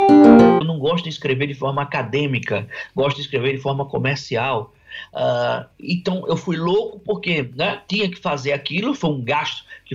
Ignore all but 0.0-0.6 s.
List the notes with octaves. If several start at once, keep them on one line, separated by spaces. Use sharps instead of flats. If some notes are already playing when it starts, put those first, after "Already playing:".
Already playing: G4
D4
A#3
F3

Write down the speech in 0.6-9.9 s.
eu não gosto de escrever de forma acadêmica, gosto de escrever de forma comercial. Uh, então eu fui louco porque né, tinha que fazer aquilo, foi um gasto que